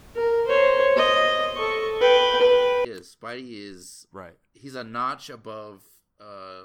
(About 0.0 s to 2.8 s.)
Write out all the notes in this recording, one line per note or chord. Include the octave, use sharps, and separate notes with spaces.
A#4
C5 C#5
D#5
A4 C#6
B4 G5
B4